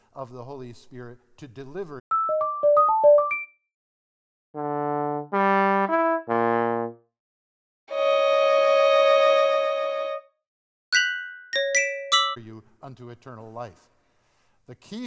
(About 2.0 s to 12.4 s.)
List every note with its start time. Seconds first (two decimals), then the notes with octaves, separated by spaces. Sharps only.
2.11 E6
2.29 D#5
2.41 D6
2.63 D5
2.77 D#6
2.89 A5
3.04 D5
3.18 D6
3.31 D7
4.56 D3
5.33 G3
5.89 E4
6.30 A#2
7.92 C#5 D#5
10.93 F#6 G6 B6 F7 F#7
11.53 C#5 A#6
11.75 B6 D7 E7
12.12 D6 E6 B6 F#7